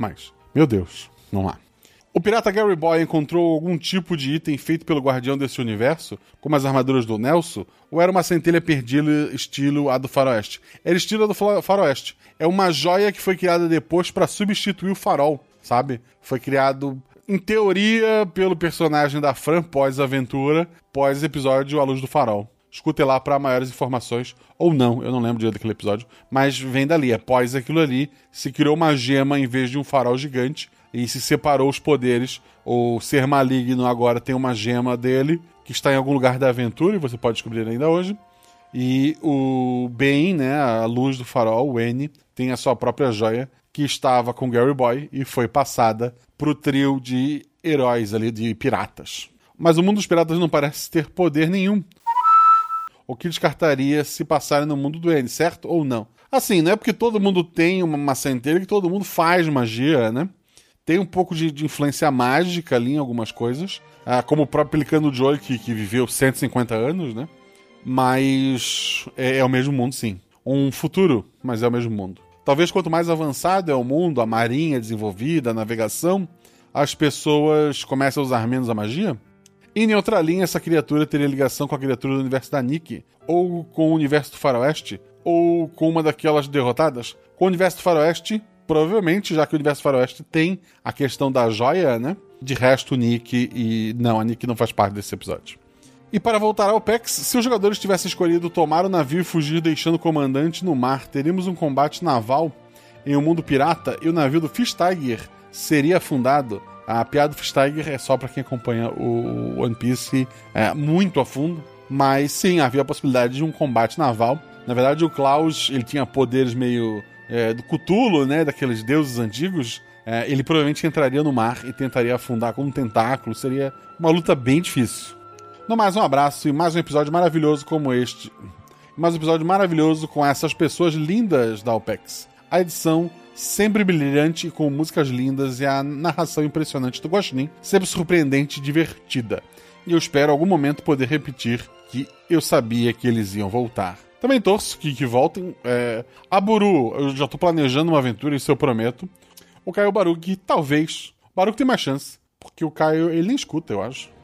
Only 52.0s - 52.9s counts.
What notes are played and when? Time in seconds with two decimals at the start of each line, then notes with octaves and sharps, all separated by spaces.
52.07 A#5
52.15 B5
52.23 E6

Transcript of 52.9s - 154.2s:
o que descartaria se passarem no mundo do N, certo ou não? Assim, não é porque todo mundo tem uma centelha que todo mundo faz magia, né? Tem um pouco de, de influência mágica ali em algumas coisas, ah, como o próprio Pelicano Joy, que, que viveu 150 anos, né? Mas é, é o mesmo mundo, sim. Um futuro, mas é o mesmo mundo. Talvez quanto mais avançado é o mundo, a marinha desenvolvida, a navegação, as pessoas comecem a usar menos a magia? Em Neutralinha, essa criatura teria ligação com a criatura do universo da Nick, ou com o universo do Faroeste, ou com uma daquelas derrotadas. Com o universo do Faroeste, provavelmente, já que o universo do Faroeste tem a questão da joia, né? De resto, Nick e. Não, a Nick não faz parte desse episódio. E para voltar ao PEX, se os jogadores tivessem escolhido tomar o navio e fugir deixando o comandante no mar, teríamos um combate naval em um mundo pirata e o navio do Fish Tiger seria afundado a piada do Steiger é só para quem acompanha o One Piece é, muito a fundo. Mas sim, havia a possibilidade de um combate naval. Na verdade, o Klaus ele tinha poderes meio é, do Cthulhu, né? Daqueles deuses antigos. É, ele provavelmente entraria no mar e tentaria afundar com um tentáculo. Seria uma luta bem difícil. No mais, um abraço e mais um episódio maravilhoso como este. Mais um episódio maravilhoso com essas pessoas lindas da OPEX. A edição sempre brilhante com músicas lindas e a narração impressionante do Guaxinim, sempre surpreendente e divertida. E eu espero algum momento poder repetir que eu sabia que eles iam voltar. Também torço que, que voltem. É, a Buru, eu já tô planejando uma aventura, isso eu prometo. O Caio Baruch, talvez. O Baruch tem mais chance, porque o Caio, ele nem escuta, eu acho.